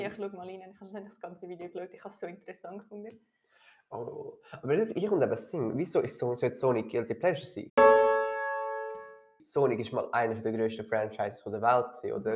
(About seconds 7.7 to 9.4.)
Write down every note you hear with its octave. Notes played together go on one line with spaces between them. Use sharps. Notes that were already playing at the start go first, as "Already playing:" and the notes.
A4 C#5